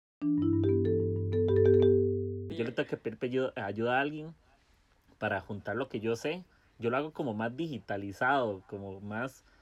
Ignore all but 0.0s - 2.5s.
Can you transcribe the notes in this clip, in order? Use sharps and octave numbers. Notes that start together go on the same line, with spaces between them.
E3 D4
G2 E4
G2
G4
B3
E3 A4
G2
G2
B3 A4
G2 G4
A4
B3 G4
A4
B3 G4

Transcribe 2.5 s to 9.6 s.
Yo le tengo que pedir ayuda, a alguien para juntar lo que yo sé. Yo lo hago como más digitalizado, como más